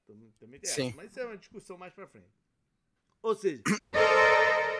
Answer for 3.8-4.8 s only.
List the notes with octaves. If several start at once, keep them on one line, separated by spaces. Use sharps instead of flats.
A4 A#4 C5 D5 D#5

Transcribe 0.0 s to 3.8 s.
Também tem Sim. Essa, mas isso é uma discussão mais para frente. Ou seja,